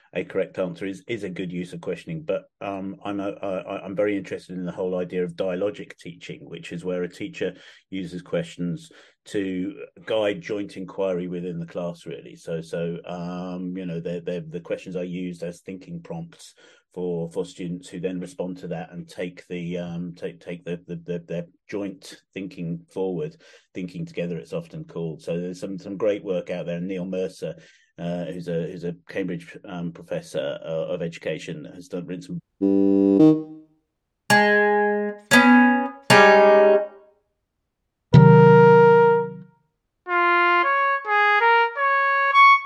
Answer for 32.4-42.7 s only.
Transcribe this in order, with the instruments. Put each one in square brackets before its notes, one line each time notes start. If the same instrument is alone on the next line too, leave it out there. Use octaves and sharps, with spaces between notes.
[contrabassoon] G2
D#3
[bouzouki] G#3
B3 C#4
G3 G#3 C#4 D#4
[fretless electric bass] C3 D#3 F#3 [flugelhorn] A#4
[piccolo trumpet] F4
C#5
G#4
A#4
C#5
C#6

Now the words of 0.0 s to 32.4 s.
a correct answer is is a good use of questioning. But um, I'm a, I, I'm very interested in the whole idea of dialogic teaching, which is where a teacher uses questions to guide joint inquiry within the class. Really, so so um, you know, they're, they're, the questions are used as thinking prompts for for students who then respond to that and take the um, take take the, the, the their joint thinking forward, thinking together. It's often called. So there's some some great work out there. Neil Mercer, uh, who's a who's a Cambridge um, professor uh, of education, has done written some